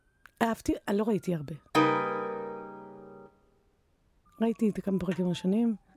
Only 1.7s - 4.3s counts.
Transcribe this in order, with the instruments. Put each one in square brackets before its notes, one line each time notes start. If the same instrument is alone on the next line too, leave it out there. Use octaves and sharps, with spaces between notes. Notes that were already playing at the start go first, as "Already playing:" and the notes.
[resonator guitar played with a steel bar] C#3 G3 A#3 D#4 A#4 B4